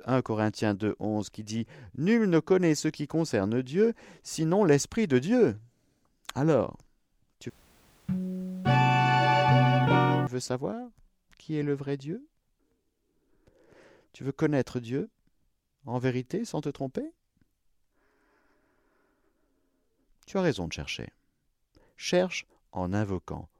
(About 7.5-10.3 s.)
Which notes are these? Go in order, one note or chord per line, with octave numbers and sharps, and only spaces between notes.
F#3
C3 A#3 F#4 D5 A5
C3 B3 A#4
F3 D4 F#4 A#4 D5